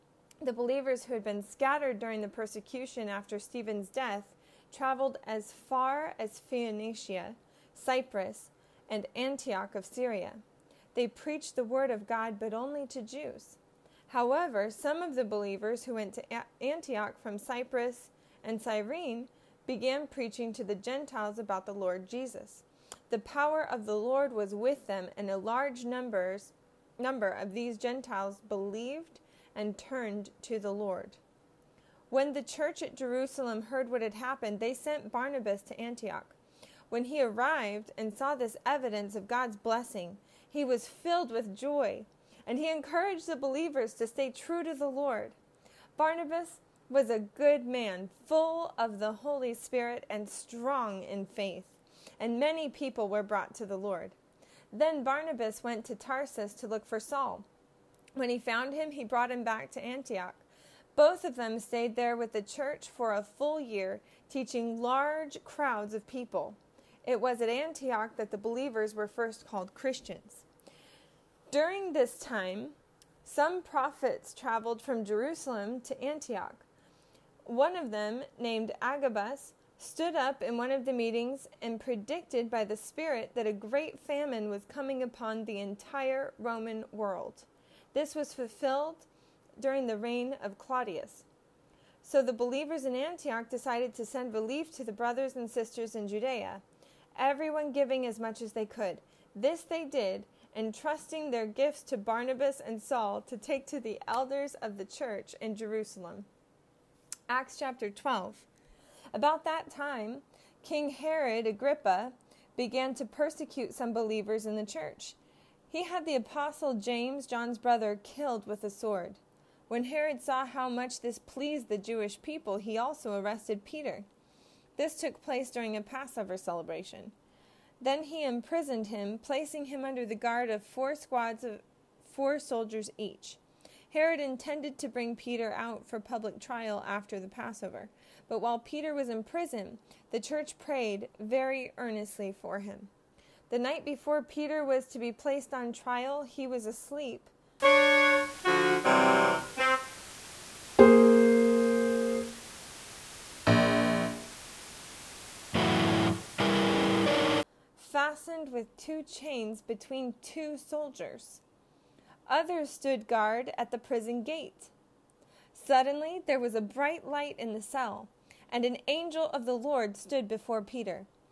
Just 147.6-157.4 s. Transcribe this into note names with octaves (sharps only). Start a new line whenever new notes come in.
D4 C#5
D3 F3 F#4
C3 E3 F#3 G3 C4
C4
A#3 G#4 C5
A#1
F#2 A2 E3 A3 E4 F#4
G3 E4 G#4 A#4 B4
D4 D#4 A#4 C#5 D5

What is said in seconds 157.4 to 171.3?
fastened with two chains between two soldiers. Others stood guard at the prison gate. Suddenly there was a bright light in the cell, and an angel of the Lord stood before Peter.